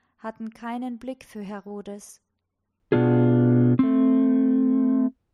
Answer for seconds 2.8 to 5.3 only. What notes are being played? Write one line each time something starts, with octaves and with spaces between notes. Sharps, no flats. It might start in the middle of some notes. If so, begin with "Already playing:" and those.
B2 B3 D4 F4 G#4
A3 C4